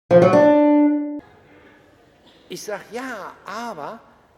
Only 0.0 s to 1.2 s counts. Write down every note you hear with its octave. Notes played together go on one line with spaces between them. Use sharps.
F3
F#3
D4